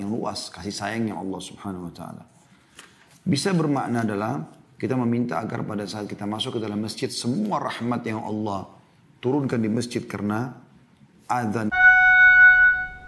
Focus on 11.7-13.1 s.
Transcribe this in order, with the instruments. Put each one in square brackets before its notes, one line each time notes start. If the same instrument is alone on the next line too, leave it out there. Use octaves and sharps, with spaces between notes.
[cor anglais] F#5